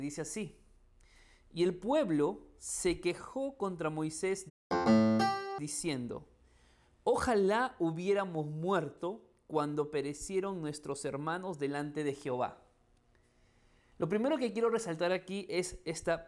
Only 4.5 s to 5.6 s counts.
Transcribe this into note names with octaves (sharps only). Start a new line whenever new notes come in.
F2
A2
G4